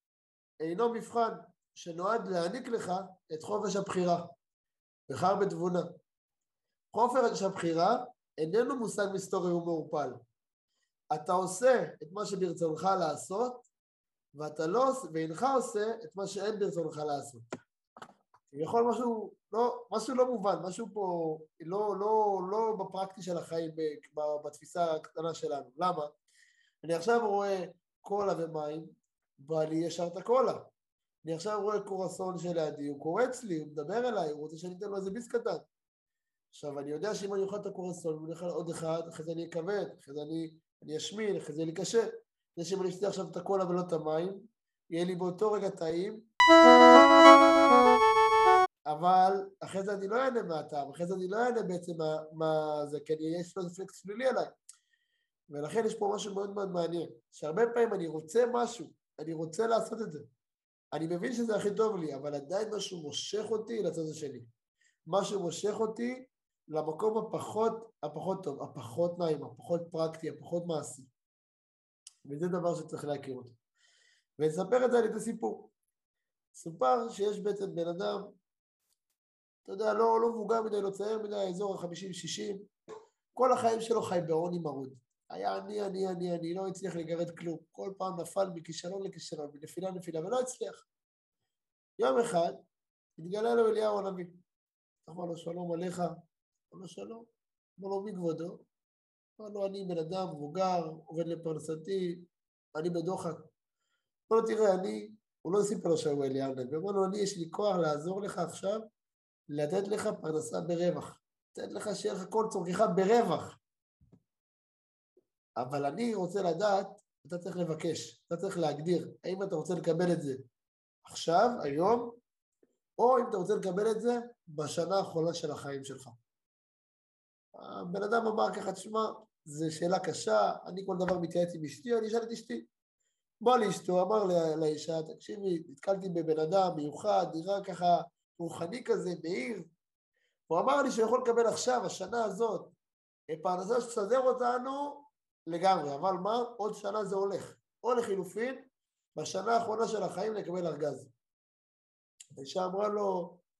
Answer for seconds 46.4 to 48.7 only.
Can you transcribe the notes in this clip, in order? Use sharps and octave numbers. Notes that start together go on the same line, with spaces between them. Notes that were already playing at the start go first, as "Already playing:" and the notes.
Already playing: B5
E4
B3
E4
C#4
E4
C#4 C#6
E4
C#4
B3
A4
A4
A4
A4
F#4